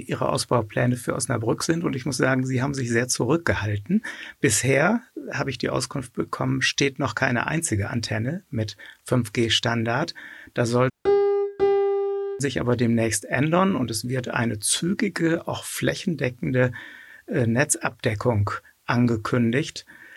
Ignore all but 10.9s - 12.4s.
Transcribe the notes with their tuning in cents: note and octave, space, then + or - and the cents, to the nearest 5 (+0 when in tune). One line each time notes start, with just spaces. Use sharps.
G4 +45
G4 +25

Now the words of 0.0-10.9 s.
ihre Ausbaupläne für Osnabrück sind und ich muss sagen, sie haben sich sehr zurückgehalten. Bisher habe ich die Auskunft bekommen, steht noch keine einzige Antenne mit 5G-Standard. Das soll